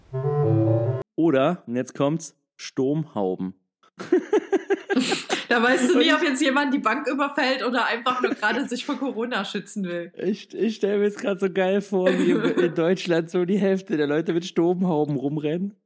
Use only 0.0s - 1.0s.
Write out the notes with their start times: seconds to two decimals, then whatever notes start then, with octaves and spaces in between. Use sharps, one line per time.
0.13 C3
0.24 D3
0.44 A2
0.65 A#2
0.85 C3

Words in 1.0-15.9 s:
oder, und jetzt kommt's, Sturmhauben. Da weißt du nie, ob jetzt jemand die Bank überfällt oder einfach nur gerade sich vor Corona schützen will. Ich, ich stelle mir jetzt gerade so geil vor, wie in Deutschland so die Hälfte der Leute mit Sturmhauben rumrennen.